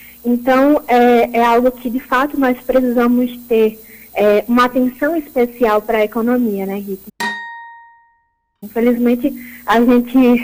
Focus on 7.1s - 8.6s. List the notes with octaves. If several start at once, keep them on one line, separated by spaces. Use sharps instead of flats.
A#5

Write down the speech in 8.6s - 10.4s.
Infelizmente, a gente